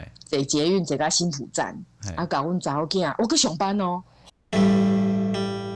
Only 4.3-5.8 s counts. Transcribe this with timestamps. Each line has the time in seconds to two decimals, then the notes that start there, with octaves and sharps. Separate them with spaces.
4.53 A1 G2 G3 A3
5.34 G3